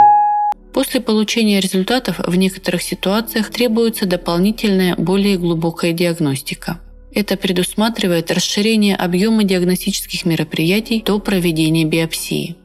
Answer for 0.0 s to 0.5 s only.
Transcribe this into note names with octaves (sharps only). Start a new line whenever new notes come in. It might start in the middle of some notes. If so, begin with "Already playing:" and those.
Already playing: G#5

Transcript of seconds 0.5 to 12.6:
После получения результатов в некоторых ситуациях требуется дополнительная, более глубокая диагностика. Это предусматривает расширение объема диагностических мероприятий до проведения биопсии.